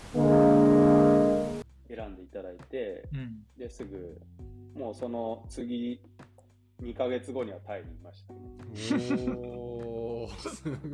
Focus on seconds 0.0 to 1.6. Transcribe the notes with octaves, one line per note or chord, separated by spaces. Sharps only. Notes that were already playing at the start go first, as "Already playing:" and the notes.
D3 G#3 A#3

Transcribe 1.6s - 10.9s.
選んでいただいて、うん。ですぐ、もうその次、2ヶ月後にはタイにいましたね。おー、 す